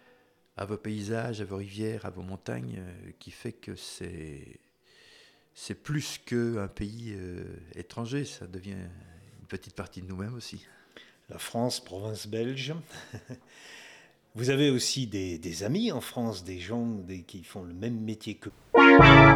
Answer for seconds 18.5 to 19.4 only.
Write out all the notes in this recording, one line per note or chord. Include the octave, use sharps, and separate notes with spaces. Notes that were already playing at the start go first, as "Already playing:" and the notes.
C#4 F4 A#4
A1 C#3 E4 A4 A#4 D6